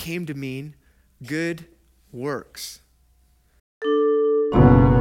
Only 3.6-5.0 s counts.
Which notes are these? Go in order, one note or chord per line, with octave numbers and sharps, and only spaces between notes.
D4 A4
F#1 B2 C#4 A#5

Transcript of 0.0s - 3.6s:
came to mean good works.